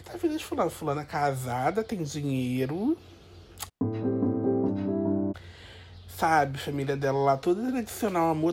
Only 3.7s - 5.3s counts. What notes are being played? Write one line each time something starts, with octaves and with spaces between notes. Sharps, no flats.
A2
G3 C4 G4
A2
G3 C4 G4
G2
G3 E4
G2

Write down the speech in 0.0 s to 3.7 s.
que tá a vida de fulano. Fulana é casada, tem dinheiro,